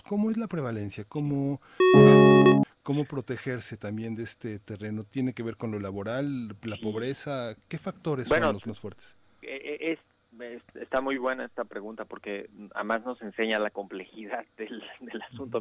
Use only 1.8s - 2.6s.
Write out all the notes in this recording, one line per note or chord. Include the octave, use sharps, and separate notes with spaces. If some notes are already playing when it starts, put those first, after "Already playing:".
Already playing: F#4
C#3 G#3 C#4 G#4
F#4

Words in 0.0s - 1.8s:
¿Cómo es la prevalencia? ¿Cómo,